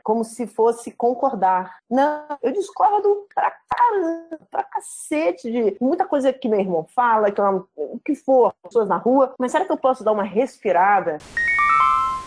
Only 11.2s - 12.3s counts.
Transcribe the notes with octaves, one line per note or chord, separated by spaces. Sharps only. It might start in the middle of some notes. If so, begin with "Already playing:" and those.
A#6
C#7
D6
E6
C6